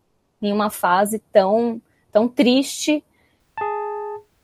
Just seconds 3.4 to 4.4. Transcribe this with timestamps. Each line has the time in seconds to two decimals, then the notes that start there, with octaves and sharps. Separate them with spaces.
3.58 G#4 A5